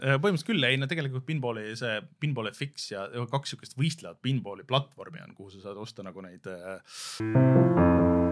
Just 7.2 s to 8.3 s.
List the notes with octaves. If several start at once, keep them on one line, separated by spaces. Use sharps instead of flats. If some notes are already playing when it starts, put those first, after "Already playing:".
Already playing: A2
C3
F3
F2
F2